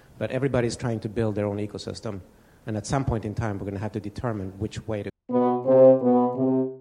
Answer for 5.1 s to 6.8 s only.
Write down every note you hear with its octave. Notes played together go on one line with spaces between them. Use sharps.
B2 B3
C3 C4
B2 B3
C3